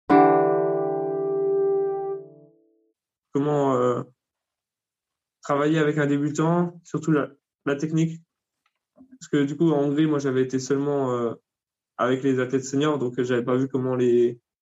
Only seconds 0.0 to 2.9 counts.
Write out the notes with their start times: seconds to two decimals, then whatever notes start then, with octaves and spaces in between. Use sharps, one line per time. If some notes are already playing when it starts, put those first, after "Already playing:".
0.10 D3 E3 D4 G4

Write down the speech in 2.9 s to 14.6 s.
comment euh, travailler avec un débutant, surtout la, la technique. Parce que du coup, en Hongrie, moi, j'avais été seulement euh, avec les athlètes seniors, donc euh, j'avais pas vu comment les